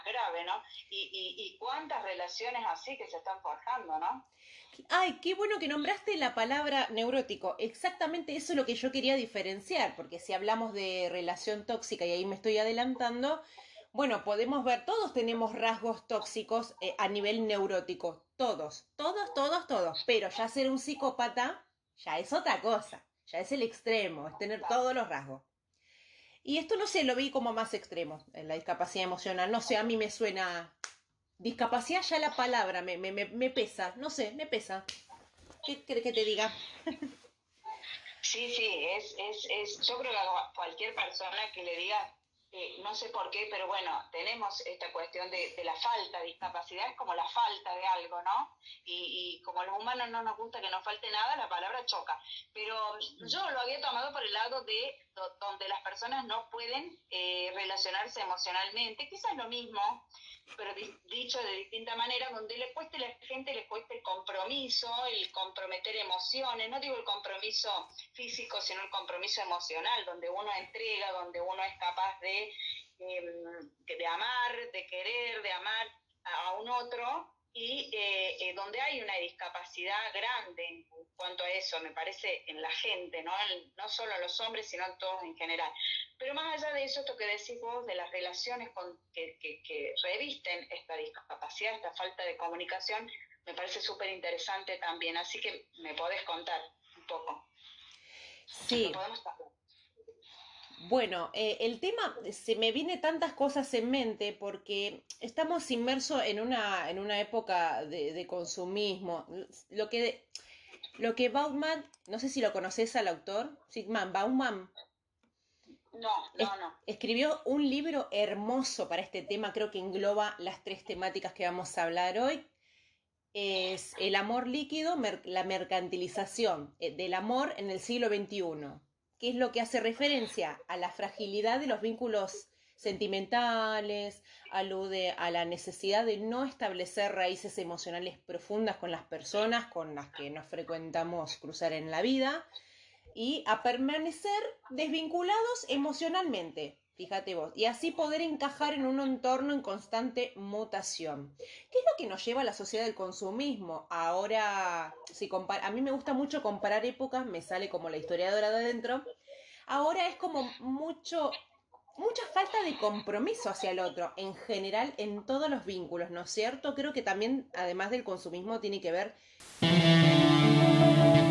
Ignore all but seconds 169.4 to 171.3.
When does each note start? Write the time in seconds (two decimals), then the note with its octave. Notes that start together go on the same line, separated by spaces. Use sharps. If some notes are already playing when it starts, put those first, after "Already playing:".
169.63 E3 E4
169.71 F3
169.79 E3 E4
170.02 D3 E3
170.22 E3
170.42 A3
170.61 E4
170.81 E4
171.00 E3
171.14 D3